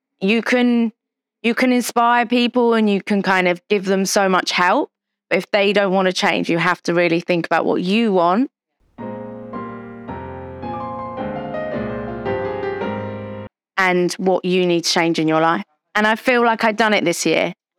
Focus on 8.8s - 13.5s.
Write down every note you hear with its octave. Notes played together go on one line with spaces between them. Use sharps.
A#2 G#3 C4 A#5
A#2 G3 A#3 C6
F2 C3 G3 C4 A#5
A#2 F3 C4 G#5
D6
C6
C6
D#2 D3 G#3 C4 G5
F5
D#5
C2 A#2 G#3 C4 D5
C5
F4
G2 F3 C4 G4
G#4
G4
G#2 G3 C4 A#4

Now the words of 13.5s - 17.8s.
and what you need to change in your life. And I feel like I've done it this year.